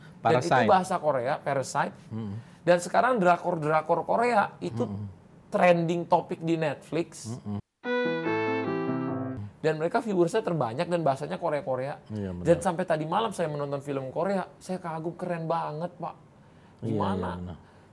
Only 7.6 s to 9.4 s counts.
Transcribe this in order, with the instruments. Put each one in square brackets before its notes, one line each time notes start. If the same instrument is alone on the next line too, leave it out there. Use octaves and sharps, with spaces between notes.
[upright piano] B3 [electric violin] B4
[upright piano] E3
[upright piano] A2 [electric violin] A4
[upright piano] C4
[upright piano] E3 [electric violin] G4
[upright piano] C3
A1